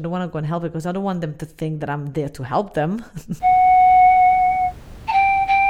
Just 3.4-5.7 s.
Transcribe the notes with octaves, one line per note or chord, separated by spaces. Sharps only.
F#5
A5
G5
G5